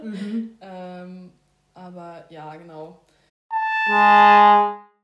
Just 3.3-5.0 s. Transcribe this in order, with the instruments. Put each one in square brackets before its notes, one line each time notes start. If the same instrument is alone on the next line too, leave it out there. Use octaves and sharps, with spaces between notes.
[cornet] A5
[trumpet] G#3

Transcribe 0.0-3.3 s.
Mhm. Ähm, aber ja, genau.